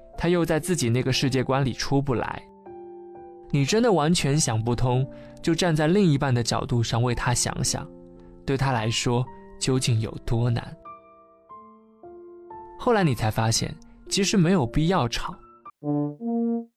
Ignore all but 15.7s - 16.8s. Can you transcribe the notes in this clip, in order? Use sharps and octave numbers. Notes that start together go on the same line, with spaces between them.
D3
A#3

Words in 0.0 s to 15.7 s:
他又在自己那个世界观里出不来。你真的完全想不通，就站在另一半的角度上为他想想，对他来说究竟有多难。后来你才发现。其实没有必要吵，